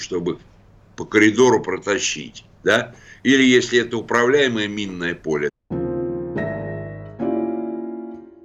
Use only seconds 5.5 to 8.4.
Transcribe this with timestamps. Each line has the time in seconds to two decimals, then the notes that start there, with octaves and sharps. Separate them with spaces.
5.70 D#2 C#3 F3 C4
6.36 G#1 G#4 E5 A#6
7.19 A#3 C#4 E4 F4 G4 D5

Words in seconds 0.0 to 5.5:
чтобы по коридору протащить. Да? Или если это управляемое минное поле,